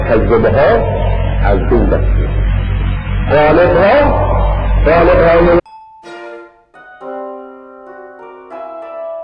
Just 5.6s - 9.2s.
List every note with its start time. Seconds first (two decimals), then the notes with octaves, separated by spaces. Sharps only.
5.66 A5
6.03 A3 F4 A#4 D5
6.74 D#5 F#5
7.01 G3 C4
7.86 F#4
8.19 A#4 D6
8.50 E4 F5 G#5 E6
8.82 D5 E5 B5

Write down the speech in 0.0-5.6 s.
تجربه ها از دون دسته قالب ها قالب های